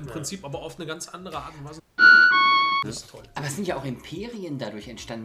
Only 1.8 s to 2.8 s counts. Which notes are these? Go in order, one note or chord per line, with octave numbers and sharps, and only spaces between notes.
F6 F#6
C#6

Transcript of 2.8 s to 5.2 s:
Das ist toll. Aber es sind ja auch Imperien dadurch entstanden.